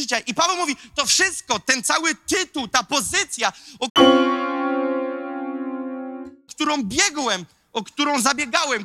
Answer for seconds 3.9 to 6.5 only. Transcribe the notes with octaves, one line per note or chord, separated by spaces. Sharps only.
C4 C#4 F4 C#6 F#7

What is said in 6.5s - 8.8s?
którą biegłem, o którą zabiegałem,